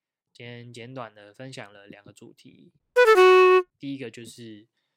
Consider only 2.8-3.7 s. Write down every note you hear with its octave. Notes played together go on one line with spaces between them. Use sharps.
B4
A4
F#4